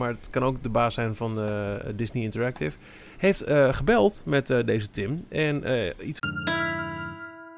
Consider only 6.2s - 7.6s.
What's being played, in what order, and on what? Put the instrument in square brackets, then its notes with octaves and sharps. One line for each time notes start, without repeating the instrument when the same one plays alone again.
[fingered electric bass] F2 G#2 D3 [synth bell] F6
[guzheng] E4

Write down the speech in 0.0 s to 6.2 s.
maar het kan ook de baas zijn van uh, Disney Interactive, heeft gebeld met deze Tim en iets